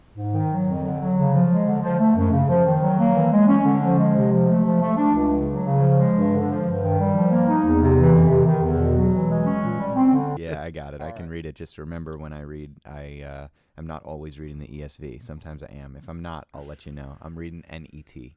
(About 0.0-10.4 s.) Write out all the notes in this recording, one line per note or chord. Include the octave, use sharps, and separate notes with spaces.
G#2
D#3
F#3
F2
D3
F#3
C#3
F3
G#3
D3
F3
A3
F#2
C#3
F3
D#3
F#3
A#3
E3
G#3
C#4
D3
F3
G#3
C3
F3
A3
F3
A3
D4
C#2
C#3
F#3
C#3
F3
G#3
G2
D3
F3
G2
D#3
G3
F3
A#3
D#4
E2
C3
E3
F2
C3
D#3
E2
B2
F#3
E3
G#3
C#4
A#2
G3
C4
D3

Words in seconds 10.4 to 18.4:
Yeah, I got it. I can right. read it. Just remember when I read, I uh, I'm not always reading the ESV. Sometimes I am. If I'm not, I'll let you know. I'm reading NET